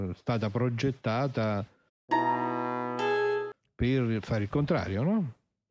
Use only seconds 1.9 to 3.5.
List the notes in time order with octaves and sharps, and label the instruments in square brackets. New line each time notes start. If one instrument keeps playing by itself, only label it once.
[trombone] B2 [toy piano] D#4 E4 E5 [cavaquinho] A#5
[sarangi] G#4 [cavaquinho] A4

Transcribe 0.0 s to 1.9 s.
stata progettata